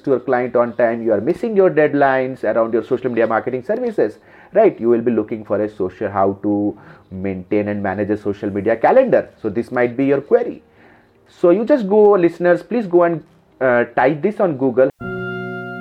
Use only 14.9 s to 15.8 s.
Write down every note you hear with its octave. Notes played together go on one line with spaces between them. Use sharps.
B2 F#3 F5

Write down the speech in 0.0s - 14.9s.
to your client on time. You are missing your deadlines around your social media marketing services. Right you will be looking for a social how to maintain and manage a social media calendar. So this might be your query. So you just go listeners please go and uh, type this on google